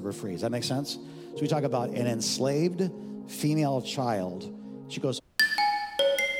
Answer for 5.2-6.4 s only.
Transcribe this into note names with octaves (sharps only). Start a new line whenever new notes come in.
A6
G#5
C#5
C7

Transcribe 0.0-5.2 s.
were free. Does that make sense? So we talk about an enslaved female child. She goes,